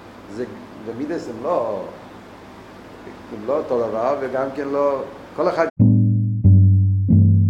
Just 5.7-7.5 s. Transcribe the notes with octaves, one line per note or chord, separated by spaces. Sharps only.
A2 G3 B3 D4
G2 F#3 B3 D4
G2 E3 A3 C4